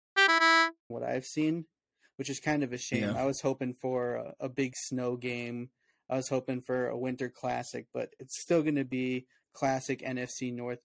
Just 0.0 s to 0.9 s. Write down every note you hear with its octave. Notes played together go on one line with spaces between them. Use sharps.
G4
E4
E4